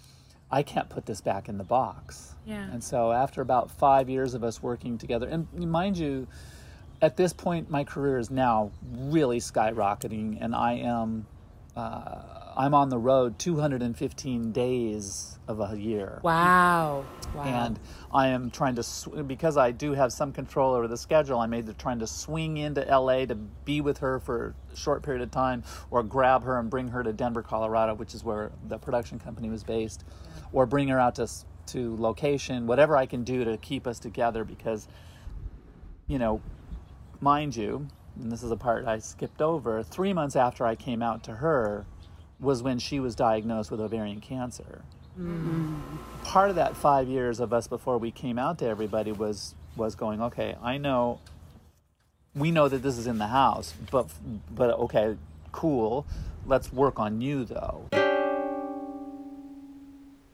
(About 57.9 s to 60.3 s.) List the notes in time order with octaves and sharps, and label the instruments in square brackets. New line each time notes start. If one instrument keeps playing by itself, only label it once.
[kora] C#4 D4 G4